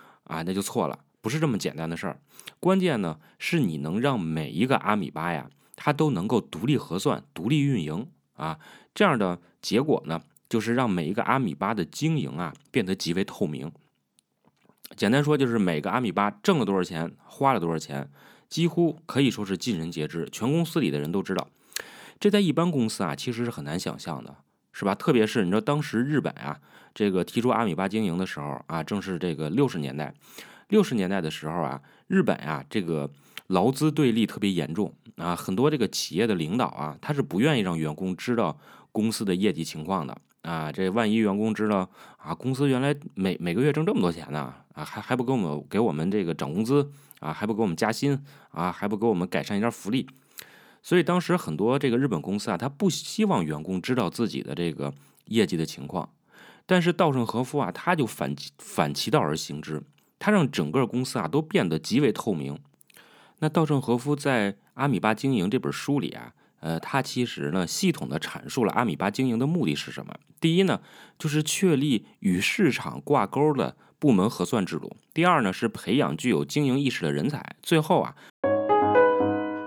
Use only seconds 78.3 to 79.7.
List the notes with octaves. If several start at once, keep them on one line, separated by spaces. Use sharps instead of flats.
G#2 C#5
G#4
G#2
B4
G#2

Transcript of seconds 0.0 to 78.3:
啊，那就错了，不是这么简单的事儿。关键呢，是你能让每一个阿米巴呀。它都能够独立核算、独立运营啊，这样的结果呢，就是让每一个阿米巴的经营啊变得极为透明。简单说，就是每个阿米巴挣了多少钱，花了多少钱，几乎可以说是尽人皆知，全公司里的人都知道。这在一般公司啊，其实是很难想象的，是吧？特别是你知道，当时日本啊，这个提出阿米巴经营的时候啊，正是这个六十年代。六十年代的时候啊，日本啊，这个劳资对立特别严重啊，很多这个企业的领导啊，他是不愿意让员工知道公司的业绩情况的啊。这万一员工知道啊，公司原来每每个月挣这么多钱呢啊，还还不给我们给我们这个涨工资啊，还不给我们加薪啊，还不给我们改善一下福利。所以当时很多这个日本公司啊，他不希望员工知道自己的这个业绩的情况，但是稻盛和夫啊，他就反反其道而行之，他让整个公司啊都变得极为透明。那稻盛和夫在《阿米巴经营》这本书里啊，呃，他其实呢系统的阐述了阿米巴经营的目的是什么。第一呢，就是确立与市场挂钩的部门核算制度；第二呢，是培养具有经营意识的人才；最后啊。